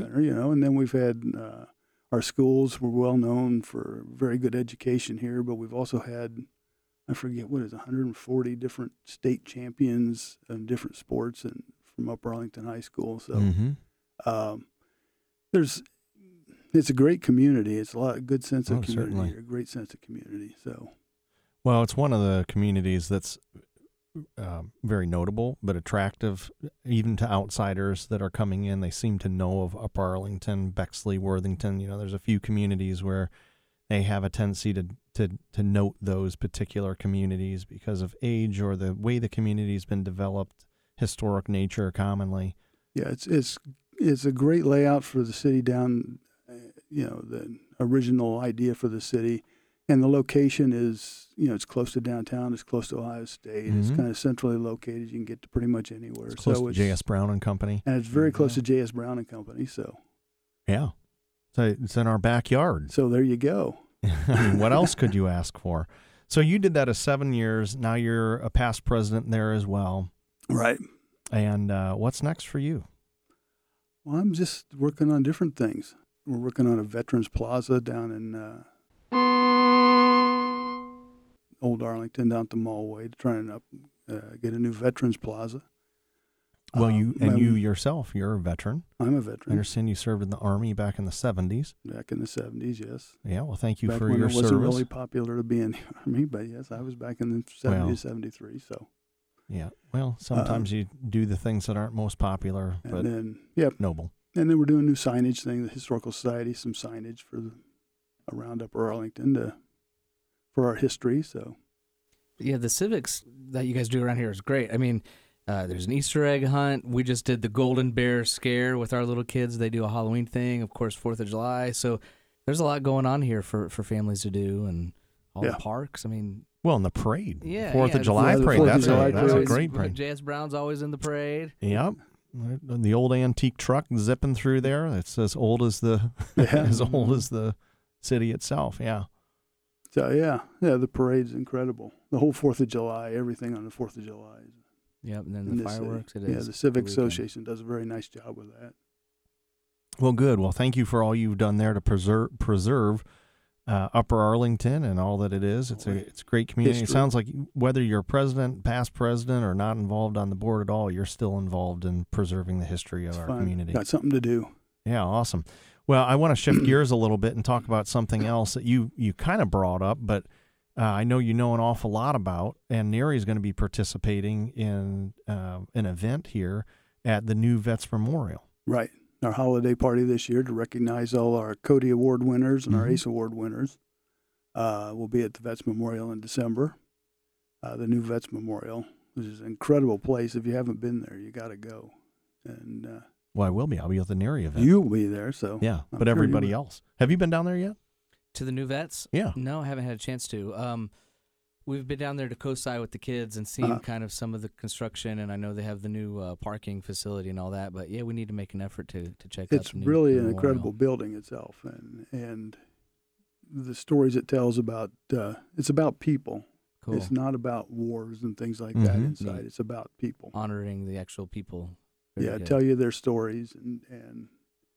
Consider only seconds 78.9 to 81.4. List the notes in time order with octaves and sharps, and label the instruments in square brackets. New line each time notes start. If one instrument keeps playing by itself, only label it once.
[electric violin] B3 C6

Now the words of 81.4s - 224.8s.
Old Arlington, down at the Mallway, to try and up, uh, get a new Veterans Plaza. Well, Um, you and I'm- you yourself, you're a veteran. I'm a veteran. understand you served in the army back in the 70s. back in the 70s, yes. Yeah, well, thank you back for your it wasn't really popular to be in the army, but yes, I was back in the 70 Well. 73. So, yeah, well, sometimes you do the things that aren't most popular, and but then, yep. noble. And then we're doing new signage thing, the Historical Society, some signage for the, around Upper Arlington to, for our history. So, Yeah, the civics that you guys do around here is great. I mean, uh, there's an Easter egg hunt. We just did the Golden Bear Scare with our little kids. They do a Halloween thing, of course, Fourth of July. So there's a lot going on here for, for families to do, and all Yeah. the parks. I mean, Well, in the parade, yeah, Fourth yeah, of July Yeah, the parade. Fourth of That's July a that's a parade. great parade. J.S. Brown's always in the parade. Yep. The old antique truck zipping through there. It's as old as the Yeah. as old as the city itself. Yeah. so yeah, yeah, the parade's incredible. The whole 4th of July, everything on the 4th of July. Is Yep, and then the this city. fireworks. It yeah, the Civic the. Association does a very nice job with that. Well, good. Well, thank you for all you've done there to preserve preserve uh, Upper Arlington and all that it is. It's a it's a great community. It sounds like whether you're president, past president, or not involved on the board at all, you're still involved in preserving the history of It's our fun. community. Got something to do. Yeah, awesome. Well, I want to shift gears a little bit and talk about something else that you you kind of brought up, but uh, I know you know an awful lot about. And NARI is going to be participating in uh, an event here at the new Vets Memorial. Right. Our holiday party this year to recognize all our CotY Award winners and our Mhm. ACE Award winners. Uh, will be at the Vets Memorial in December. Uh, the new Vets Memorial, which is an incredible place. If you haven't been there, you got to go. And uh, Well, I will be. I'll be at the NARI event. you'll be there. So yeah, I'm but sure everybody else. Have you been down there yet? To the new vets? Yeah. No, I haven't had a chance to. Um, we've been down there to COSI with the kids and seen Uh-huh. kind of some of the construction, and I know they have the new uh, parking facility and all that. But yeah, we need to make an effort to to check it out. it's new really an incredible building itself, and and the stories it tells about uh, it's about people. Cool. It's not about wars and things like that Mhm. inside. Neat. It's about people. honoring the actual people. Very yeah, good. tell you their stories and and